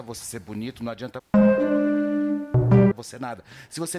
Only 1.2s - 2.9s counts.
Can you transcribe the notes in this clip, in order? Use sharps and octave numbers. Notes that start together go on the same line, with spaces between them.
G#3 C5
D4
B2
G3 G4